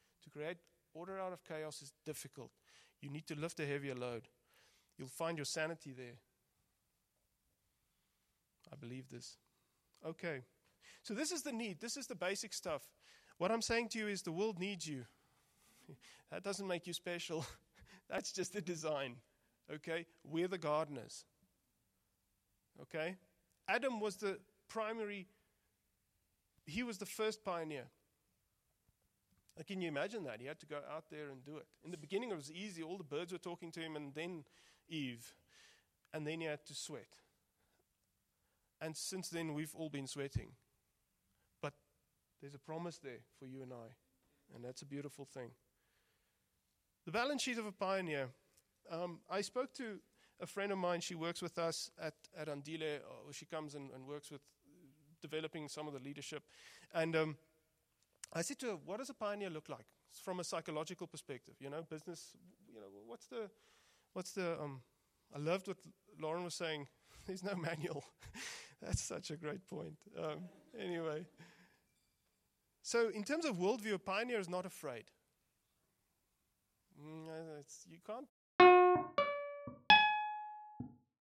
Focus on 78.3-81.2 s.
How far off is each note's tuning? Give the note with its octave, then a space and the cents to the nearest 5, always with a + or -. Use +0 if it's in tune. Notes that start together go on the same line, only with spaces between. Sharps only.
F#4 -45
D5 -40
G#5 +30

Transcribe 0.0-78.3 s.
To create order out of chaos is difficult. You need to lift a heavier load. You'll find your sanity there. I believe this. Okay. So, this is the need. This is the basic stuff. What I'm saying to you is the world needs you. that doesn't make you special. That's just the design. Okay? We're the gardeners. Okay? Adam was the primary, he was the first pioneer. Can you imagine that? He had to go out there and do it. In the beginning, it was easy. All the birds were talking to him, and then Eve. And then he had to sweat. And since then, we've all been sweating. But there's a promise there for you and I. And that's a beautiful thing. The balance sheet of a pioneer. Um, I spoke to a friend of mine. She works with us at, at Andile. Or she comes and, and works with developing some of the leadership. And um, I said to her, What does a pioneer look like from a psychological perspective? You know, business, you know, what's the, what's the, um, I loved what Lauren was saying. There's no manual. That's such a great point. Um, anyway, so in terms of worldview, a pioneer is not afraid. Mm, you can't